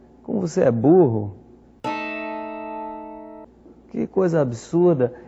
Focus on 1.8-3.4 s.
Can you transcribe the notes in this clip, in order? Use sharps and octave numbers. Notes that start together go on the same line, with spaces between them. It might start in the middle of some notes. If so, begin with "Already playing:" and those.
A3 D#4 A4